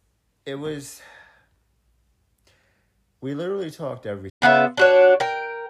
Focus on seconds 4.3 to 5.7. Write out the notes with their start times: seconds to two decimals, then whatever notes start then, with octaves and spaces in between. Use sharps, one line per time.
4.42 C#3 B3 F4 E5
4.77 D4 F#4 C#5
5.20 A#4 G5